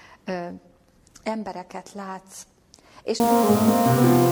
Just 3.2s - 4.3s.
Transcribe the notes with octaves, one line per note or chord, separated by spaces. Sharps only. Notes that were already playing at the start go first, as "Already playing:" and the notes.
Already playing: A#3
C4
G#3
G#2
A3
A#3 C4
C3
B3
F3